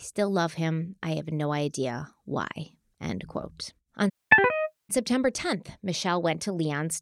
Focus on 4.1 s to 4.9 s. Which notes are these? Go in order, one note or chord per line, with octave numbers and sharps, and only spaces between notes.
A5
G4
B4
D#5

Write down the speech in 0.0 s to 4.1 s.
still love him. I have no idea why." End quote. On